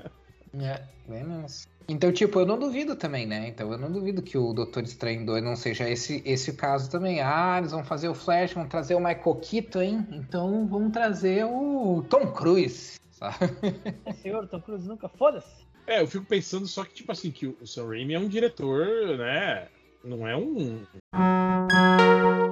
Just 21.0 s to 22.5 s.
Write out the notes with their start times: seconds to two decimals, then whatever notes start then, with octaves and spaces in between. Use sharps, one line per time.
21.15 F#3
21.70 F#3 G#6
21.99 A#4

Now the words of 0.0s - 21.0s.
É, bem mesmo. Então, tipo, eu não duvido também, né? Então, eu não duvido que o Doutor Estranho 2 não seja esse, esse caso também. Ah, eles vão fazer o Flash, vão trazer o Michael Keaton, hein? Então, vamos trazer o Tom Cruise, sabe? É, senhor, Tom Cruise nunca foda-se. É, eu fico pensando só que, tipo assim, que o Sam Raimi é um diretor, né? Não é um,